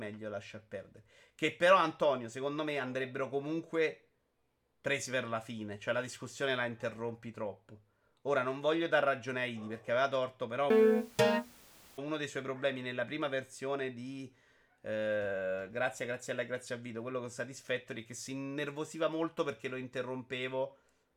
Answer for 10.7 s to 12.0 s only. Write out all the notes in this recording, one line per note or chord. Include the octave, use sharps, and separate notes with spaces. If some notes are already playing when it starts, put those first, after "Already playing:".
Already playing: A3 B3
G#3 A#3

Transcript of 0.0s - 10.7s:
meglio lasciar perdere. Che però, Antonio, secondo me andrebbero comunque presi per la fine. Cioè, la discussione la interrompi troppo. Ora, non voglio dar ragione a Idi perché aveva torto, però